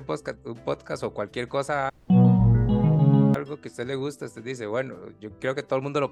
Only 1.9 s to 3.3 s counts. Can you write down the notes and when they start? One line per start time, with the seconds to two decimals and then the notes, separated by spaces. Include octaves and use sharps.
2.10 B2 F#3
2.24 A#3
2.39 G#1 A#2
2.54 G#2
2.69 B2 G#3
2.84 D#3
2.99 C#3 G#3
3.13 G#3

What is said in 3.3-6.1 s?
algo que a usted le gusta, usted dice, bueno, yo creo que todo el mundo lo